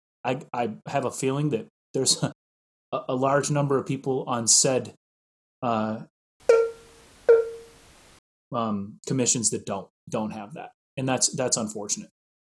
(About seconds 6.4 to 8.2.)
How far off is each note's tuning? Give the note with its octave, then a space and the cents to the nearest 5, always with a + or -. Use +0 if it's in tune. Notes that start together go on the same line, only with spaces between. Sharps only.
A#4 -25
A#4 -20